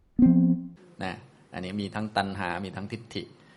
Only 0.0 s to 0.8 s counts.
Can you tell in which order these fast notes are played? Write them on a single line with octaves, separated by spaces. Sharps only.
B3 C4 F3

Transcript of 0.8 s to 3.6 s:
นะอันนี้มีทั้งตัณหา มีทั้งทิฏฐิ